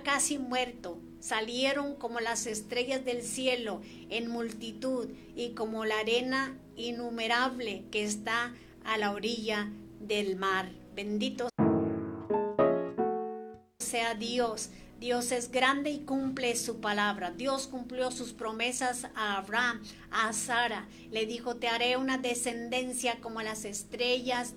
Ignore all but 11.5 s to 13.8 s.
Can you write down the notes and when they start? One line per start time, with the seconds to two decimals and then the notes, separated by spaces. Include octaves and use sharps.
11.58 F#2 A2 D#3 E3
12.30 G#3 A5
12.59 F3 C#4 G#4 C#5 D#5 E5
12.98 A3 F#4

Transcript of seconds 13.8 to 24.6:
sea Dios Dios es grande y cumple su palabra. Dios cumplió sus promesas a Abraham, a Sara. Le dijo, te haré una descendencia como las estrellas